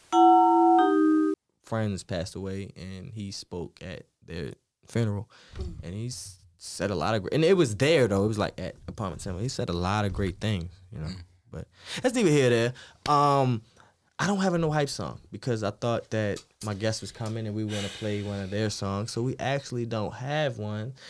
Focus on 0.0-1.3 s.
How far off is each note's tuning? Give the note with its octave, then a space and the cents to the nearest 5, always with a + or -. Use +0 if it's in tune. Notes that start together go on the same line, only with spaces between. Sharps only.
E4 +30 F#5 +0 A#5 -25
D#4 +0 G4 +0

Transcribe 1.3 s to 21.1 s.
friends passed away and he spoke at their funeral and he said a lot of great and it was there though. It was like at Empowerment Temple. He said a lot of great things, you know. But that's neither here there. Um I don't have a no hype song because I thought that my guest was coming and we want to play one of their songs. So we actually don't have one.